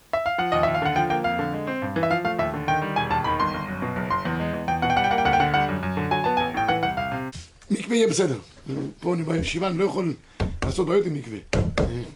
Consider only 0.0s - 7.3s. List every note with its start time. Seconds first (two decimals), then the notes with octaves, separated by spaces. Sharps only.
0.13 E5
0.26 F5
0.38 F3 F#5
0.52 D#2 D#5
0.63 D#2 E5
0.74 F5
0.82 D3 F#5
0.96 F3 G5
1.10 A#3 G5
1.24 F2 F5
1.39 D3
1.54 G#3
1.67 C4
1.82 G2
1.96 E3
2.03 E5
2.10 F3 F5
2.24 A3 F5
2.39 D#2 E5
2.54 D3
2.68 D#3 G5
2.82 G3
2.96 E1 G#5
3.10 D#2 A5
3.24 D#3 B5
3.40 G1 C6
3.54 G1
3.68 F#2
3.82 B2
3.96 F#1
4.10 F#1 C6
4.25 E2
4.40 G#3
4.54 E2
4.68 E2 G5
4.82 B2 F#5
4.90 G5
4.96 G3 F#5
5.04 G5
5.11 A#3 F#5
5.18 G5
5.25 D2 F#5
5.33 G5
5.40 D3 F#5
5.54 G3 F#5
5.68 F#2
5.83 F#2
5.97 D3
6.11 F#3 G#5
6.24 B3 A5
6.37 A1 G#5
6.54 A2 G5
6.68 E3 F#5
6.83 C2 F#5
6.97 C2 F5
7.12 C3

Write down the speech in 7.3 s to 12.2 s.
מקווה יהיה בסדר. פה אני בישיבה, אני לא יכול לעשות בעיות עם מקווה.